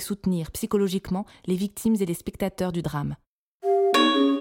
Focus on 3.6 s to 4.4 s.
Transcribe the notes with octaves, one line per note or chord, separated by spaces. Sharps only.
G4 F5
B3 D#4 C#5
C#4 G#4